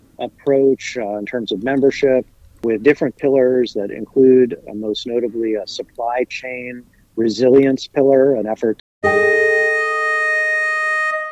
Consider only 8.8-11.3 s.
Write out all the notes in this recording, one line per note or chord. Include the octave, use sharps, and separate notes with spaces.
G#4 A4 D#5 G5